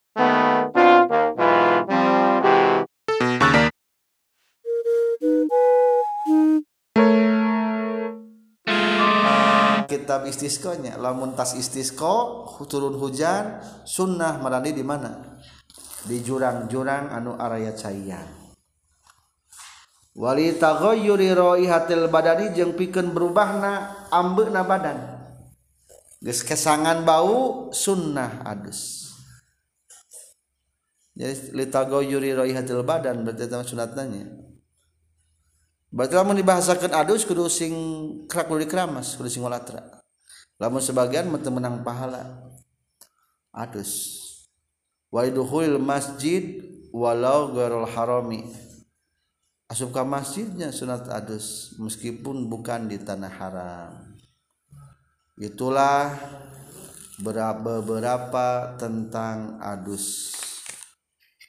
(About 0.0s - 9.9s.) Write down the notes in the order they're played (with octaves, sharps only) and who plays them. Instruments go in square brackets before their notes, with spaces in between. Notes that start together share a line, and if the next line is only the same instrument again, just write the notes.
[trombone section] D#2 D#3 A3 B3
B2 C4 D4 F4
D#2 A#3
B1 G#2 B2 E3 F4 B4
F3 G3 C4
C3 E3 G#3 F#4 G4
[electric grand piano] A4
B2
D#2 C#3 C#6 E6 F#6 A6
D#2 A#3 A#4 D5 B6
[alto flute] A#4
A#4
[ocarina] D#4 [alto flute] B4
[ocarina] B4 [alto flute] G#5
[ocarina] D#4
[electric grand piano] A3 A#4 C#5
[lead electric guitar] G#3 A3 [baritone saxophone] F4
[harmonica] D#5 C6 D6
[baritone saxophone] C#3